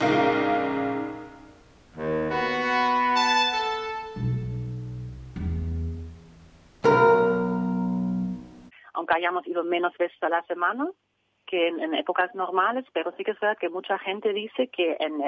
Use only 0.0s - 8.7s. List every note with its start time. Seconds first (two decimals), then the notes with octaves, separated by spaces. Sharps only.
0.01 A#1 C#3 G#3 D#4 A#4 F5
1.96 D#2
2.30 B3 F#4
3.16 A5
3.53 A4
4.16 B1
5.36 E2
6.84 B1 A#4 A#5